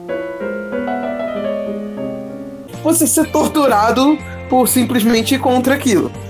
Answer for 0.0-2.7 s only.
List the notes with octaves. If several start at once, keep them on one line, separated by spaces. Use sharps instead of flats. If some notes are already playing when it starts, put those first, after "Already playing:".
Already playing: F3
E4 B4 C#5
G#3 A#4 C5
B3 B4 C#5
E5 F#5
B3 D5 E5
E5
D#5
G#3 D5
C#5 D#5
G#3
C3 C#5 D#5
C#4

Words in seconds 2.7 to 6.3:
você ser torturado por simplesmente ir contra aquilo.